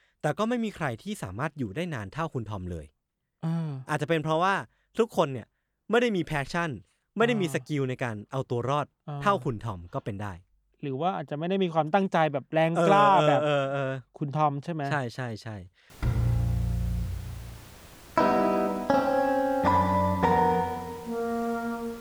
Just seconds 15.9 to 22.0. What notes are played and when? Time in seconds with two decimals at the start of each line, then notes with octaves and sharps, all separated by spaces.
16.02 A#1 F2
18.18 G3 B3 D#4 E4
18.90 C4 C#4
19.64 F#2 D4 F#4 B5
20.23 F2 B3 A#4 A#5
21.05 A#3